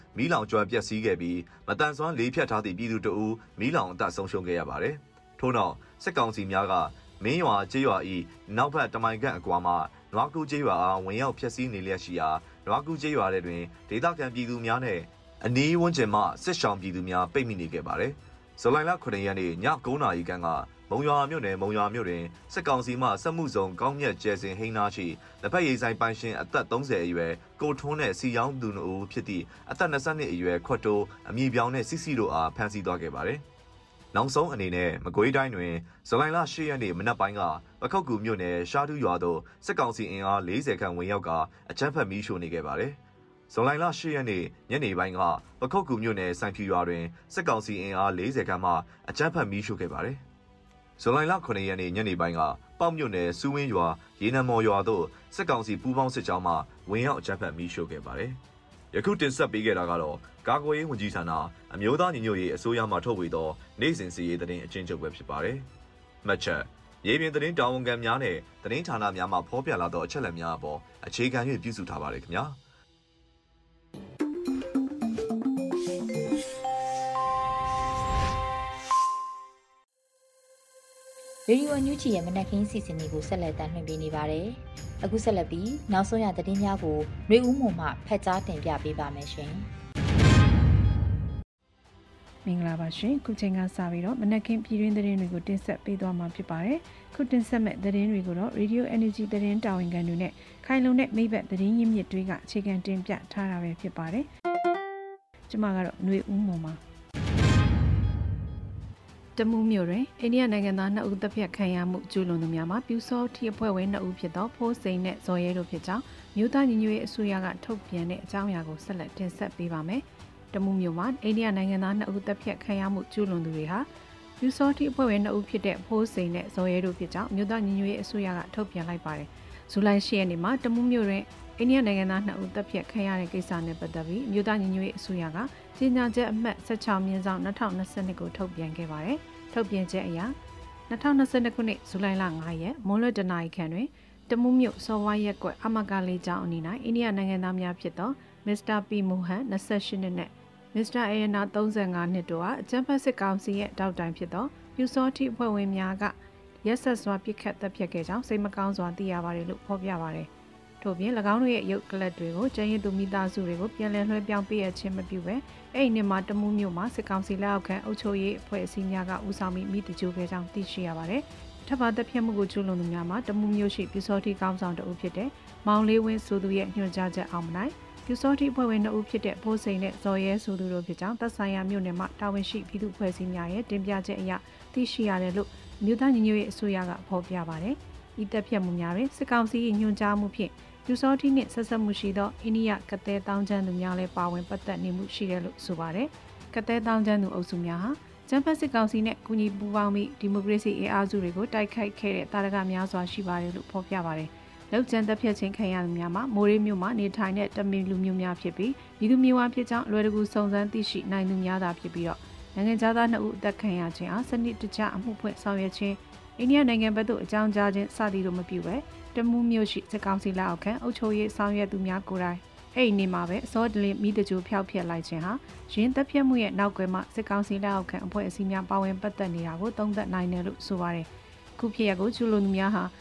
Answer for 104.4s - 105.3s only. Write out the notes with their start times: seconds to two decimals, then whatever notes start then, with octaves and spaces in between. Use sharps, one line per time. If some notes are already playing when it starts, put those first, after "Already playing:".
104.45 F4
104.54 F5
104.64 F4
104.74 G4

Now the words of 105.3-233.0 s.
ကျွန်မကတော့ຫນွေဦးမှုမှာ တမူးမြို့တွင်အိန္ဒိယနိုင်ငံသား2ဦးတပ်ဖြတ်ခံရမှုကျူးလွန်သူများမှာပြူစောတိအဖွဲ့ဝင်2ဦးဖြစ်သောဖိုးစိန်နဲ့ဇော်ရဲတို့ဖြစ်ကြောင်း မြို့သားညီညွတ်ရေးအစိုးရကထုတ်ပြန်တဲ့အကြောင်းအရာကိုဆက်လက်တင်ဆက်ပေးပါမယ်။ တမူးမြို့မှာအိန္ဒိယနိုင်ငံသား2ဦးတပ်ဖြတ်ခံရမှုကျူးလွန်သူတွေဟာ ပြူစောတိအဖွဲ့ဝင်2ဦးဖြစ်တဲ့ဖိုးစိန်နဲ့ဇော်ရဲတို့ဖြစ်ကြောင်းမြို့သားညီညွတ်ရေးအစိုးရကထုတ်ပြန်လိုက်ပါတယ်။ ဇူလိုင်10ရက်နေ့မှာတမူးမြို့တွင် အိန္ဒိယနိုင်ငံသား2ဦးတပ်ဖြတ်ခံရတဲ့ကိစ္စနဲ့ပတ်သက်ပြီးမြို့သားညီညွတ်ရေးအစိုးရက ကြေညာချက်အမှတ်16မြင်းဆောင်2022ကိုထုတ်ပြန်ခဲ့ပါတယ်။ ထုတ်ပြန်ချက်အရ 2022ခုနှစ်ဇူလိုင်လ9ရက်မွန်းလွဲတနာရီခန့်တွင် တမူးမြို့စော်ဝါရက်ကွက်အမကလေးကျောင်းအနီး၌အိန္ဒိယနိုင်ငံသားများဖြစ်သော မစ္စတာပီမူဟန်28နှစ်နဲ့ မစ္စတာအေယနာ35နှစ်တို့ဟာအကြံဖက်စစ်ကောင်စီရဲ့တောက်တိုင်ဖြစ်သော ပြူစောတိအဖွဲ့ဝင်များကရက်ဆက်စွာပြစ်ခတ်တပ်ဖြတ်ခဲ့ကြောင်းစိတ်မကောင်းစွာသိရပါတယ်လို့ဖော်ပြပါတယ်။ထို့ပြင်၎င်းတို့ရဲ့ရုပ်ကလပ်တွေကိုကျန်းရည်သူမိသားစုတွေကိုပြန်လည်လွှဲပြောင်းပေးရခြင်းမပြုဘဲအဲ့ဒီနှစ်မှာတမှုမျိုးမှာစစ်ကောင်စီလက်အောက်ခံအုပ်ချုပ်ရေးအဖွဲ့အစည်းများကဦးဆောင်ပြီးမိတကြိုခဲ့ကြောင်းသိရှိရပါတယ်။ထပ်ပါတပ်ဖြတ်မှုကိုကျူးလွန်သူများမှာတမှုမျိုးရှိပြူစောတိကောင်းဆောင်တအုပ်ဖြစ်တဲ့မောင်လေးဝင်းဆိုသူရဲ့ညွှန်ကြားချက်အောင်မနိုင် ပြူစောတိအဖွဲ့ဝင်2ဦးဖြစ်တဲ့ဖိုးစိန်နဲ့ဇော်ရဲဆိုသူတို့ဖြစ်ကြောင်းသက်ဆိုင်ရာမြို့နယ်မှာတာဝန်ရှိပြည်သူ့ဖွဲ့စည်းများရဲ့တင်ပြချက်အရ သိရှိရတယ်လို့မြို့သားညီညွတ်ရေးအစိုးရကဖော်ပြပါတယ်။ဤတပ်ဖြတ်မှုများတွင်စစ်ကောင်စီ၏ညွှန်ကြားမှုဖြင့်ပြူစောတိနှင့်ဆက်ဆက်မှုရှိသောအိန္ဒိယကတဲ့တောင်းချမ်းသူများလည်းပါဝင်ပတ်သက်နေမှုရှိတယ်လို့ဆိုပါတယ်။ကတဲ့တောင်းချမ်းသူအုပ်စုများဟာကျန်းဖက်စစ်ကောင်စီနဲ့ကူညီပူးပေါင်းပြီးဒီမိုကရေစီအင်အားစုတွေကိုတိုက်ခိုက်ခဲ့တဲ့တာရကများစွာရှိပါတယ်လို့ဖော်ပြပါတယ်။လောက်ကျန်သက်ဖြတ်ခြင်းခံရသူများမှာမိုးရေးမြို့မှာနေထိုင်တဲ့တမင်လူမျိုးများဖြစ်ပြီးဤသူမျိုးဝါဖြစ်ကြောင်းလွယ်တကူစုံစမ်းသိရှိနိုင်သူများသာဖြစ်ပြီးတော့နိုင်ငံသားနှစ်ဦးအသက်ခံရခြင်းအားစနစ်တကျအမှုဖွင့်ဆောင်ရွက်ခြင်းအိန္ဒိယနိုင်ငံဘက်သို့အကြောင်းကြားခြင်းစသည်တို့မပြုဘဲတမှုမျိုးရှိစကောင်စီလက်အောက်ခံအုပ်ချုပ်ရေးဆောင်ရွက်သူများကိုယ်တိုင်အဲ့ဒီနေ့မှာပဲအစောတလင်းမိတကြိုဖျောက်ဖျက်လိုက်ခြင်းဟာရင်းသက်ပြတ်မှုရဲ့နောက်ကွယ်မှာစစ်ကောင်စီလက်အောက်ခံအဖွဲ့အစည်းများပါဝင်ပတ်သက်နေတာကိုသုံးသပ်နိုင်တယ်လို့ဆိုပါတယ်။ခုဖြစ်ရကိုကျူလိုသူများဟာ